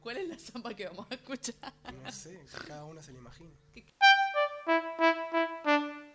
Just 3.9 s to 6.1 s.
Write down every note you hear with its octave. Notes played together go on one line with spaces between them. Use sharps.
G5
D5
E4
E4
E4
D4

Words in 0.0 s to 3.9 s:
¿Cuál es la samba que vamos a escuchar? No sé, cada uno se lo imagina.